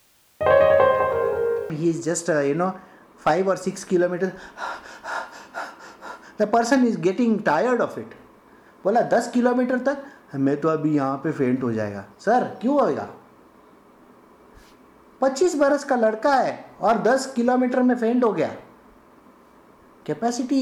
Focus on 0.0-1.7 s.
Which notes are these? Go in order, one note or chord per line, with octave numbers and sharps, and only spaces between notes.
D#5
C5
C#5
D#5
C#5
C5
C5
A#4
G#4
A#4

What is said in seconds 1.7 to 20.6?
he is just, uh, you know, 5 or 6 kilometers, the person is getting tired of it. बोला दस kilometre तक मैं तो अभी यहाँ पे फेंट हो जाएगा सर क्यों होएगा पच्चीस बरस का लड़का है और दस किलोमीटर में फेंट हो गया। कैपेसिटी